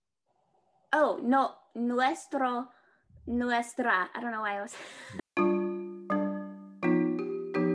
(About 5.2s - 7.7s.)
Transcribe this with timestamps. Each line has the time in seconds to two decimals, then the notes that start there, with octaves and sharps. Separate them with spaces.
5.37 G3 D4 F4
6.10 G3 D4
6.83 F3 B3 D#4 F4
7.19 G4
7.54 F3 B3 D#4 G4